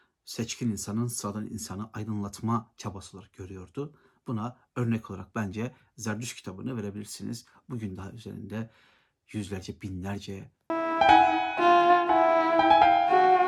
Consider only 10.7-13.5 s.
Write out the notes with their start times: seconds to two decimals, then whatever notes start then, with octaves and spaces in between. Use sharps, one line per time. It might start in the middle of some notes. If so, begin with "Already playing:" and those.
Already playing: E4
11.01 G5
11.09 F#5 G#5
11.59 F4
12.09 E4 F#5 G#5
12.59 G5
12.70 G#5
12.81 F5 G5
13.09 F#4